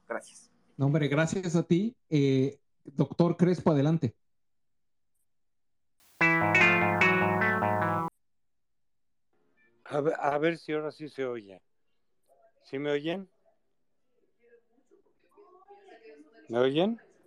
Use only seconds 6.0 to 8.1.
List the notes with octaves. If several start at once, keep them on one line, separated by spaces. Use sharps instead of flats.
E3 E4
G#2
F#4
F3 A3 F4
G#2
E3 F#3 F#4
G#2
A3
G#2
E3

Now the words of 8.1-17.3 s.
A ver, a ver, si ahora sí se oye. ¿Sí me oyen? ¿Me oyen?